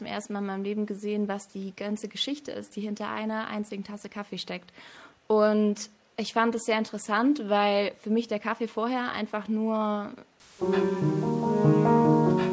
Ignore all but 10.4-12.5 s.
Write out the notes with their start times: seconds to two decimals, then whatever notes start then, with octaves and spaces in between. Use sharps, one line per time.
10.61 F#3 G3
10.82 F#3
11.01 D#3
11.23 A#3
11.43 G#3 A#3
11.64 D#3
11.85 A#3
12.05 D#3
12.26 F#3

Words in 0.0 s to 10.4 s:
zum ersten Mal in meinem Leben gesehen, was die ganze Geschichte ist, die hinter einer einzigen Tasse Kaffee steckt. Und ich fand es sehr interessant, weil für mich der Kaffee vorher einfach nur